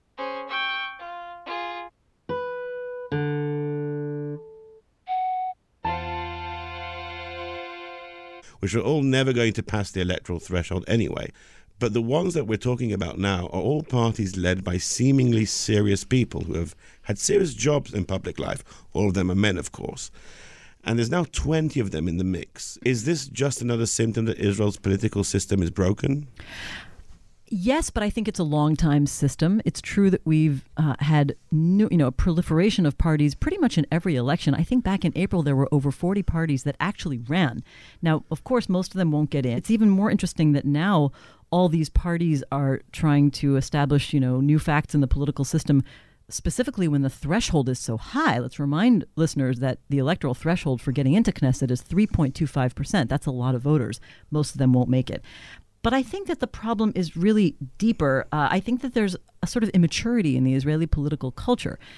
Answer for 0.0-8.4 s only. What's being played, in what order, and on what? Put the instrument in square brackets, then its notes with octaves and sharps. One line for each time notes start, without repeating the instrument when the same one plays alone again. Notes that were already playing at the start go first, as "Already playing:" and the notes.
[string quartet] C#4 G#4 C5
G5 C#6 E6
F4
F4 G#4
[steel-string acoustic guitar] B4
D3
[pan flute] F#5
[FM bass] E2 [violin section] F4 C5 F#5 [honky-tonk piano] A5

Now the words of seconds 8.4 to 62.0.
which are all never going to pass the electoral threshold anyway. But the ones that we're talking about now are all parties led by seemingly serious people who have had serious jobs in public life. All of them are men, of course. And there's now 20 of them in the mix. Is this just another symptom that Israel's political system is broken? Yes, but I think it's a long time system. It's true that we've uh, had new, you know a proliferation of parties pretty much in every election. I think back in April there were over 40 parties that actually ran. Now, of course, most of them won't get in. It's even more interesting that now all these parties are trying to establish, you know, new facts in the political system specifically when the threshold is so high. Let's remind listeners that the electoral threshold for getting into Knesset is 3.25%. That's a lot of voters. Most of them won't make it. But I think that the problem is really deeper. Uh, I think that there's a sort of immaturity in the Israeli political culture.